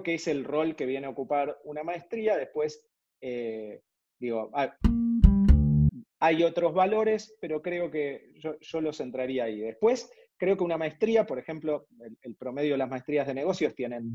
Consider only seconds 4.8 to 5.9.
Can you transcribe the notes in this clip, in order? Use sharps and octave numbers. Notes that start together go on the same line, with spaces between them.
A#3
G3
D2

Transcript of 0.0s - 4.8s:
que es el rol que viene a ocupar una maestría. Después, Digo,